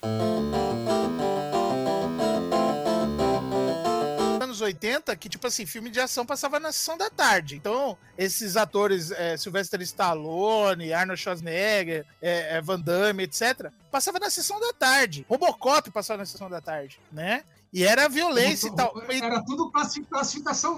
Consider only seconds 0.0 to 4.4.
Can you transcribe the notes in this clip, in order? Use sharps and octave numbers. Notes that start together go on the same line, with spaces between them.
A2
F3 A3
D2
D3 G3 A#3
A#2
A3 E4 G4 A#4
E2
D3 G3
D3
G3 A#3 F4
C3
E3 G3
E2
D3 A3 E4 A#4
F2
E3 A3 C4 F4
D3
F3 A3 E4 A4
D2
C3 E3 G3 C4
C2
C3 G3
E3
A#3 F4 A4
D3
A3 E4 G4 A#4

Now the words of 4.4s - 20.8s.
anos 80, que, tipo assim, filme de ação passava na sessão da tarde. Então, esses atores, é, Sylvester Stallone, Arnold Schwarzenegger, é, é, Van Damme, etc., passava na sessão da tarde. Robocop passava na sessão da tarde, né? E era violência e tal. Era tudo classi- classificação